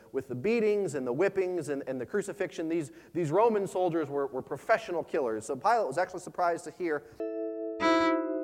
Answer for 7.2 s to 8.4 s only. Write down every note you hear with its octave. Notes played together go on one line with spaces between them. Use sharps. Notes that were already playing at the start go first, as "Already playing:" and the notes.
Already playing: E4 A4 E5
D#4 E4 F#4 C5 E5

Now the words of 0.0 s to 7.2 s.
with the beatings and the whippings and, and the crucifixion. These, these Roman soldiers were, were professional killers. So Pilate was actually surprised to hear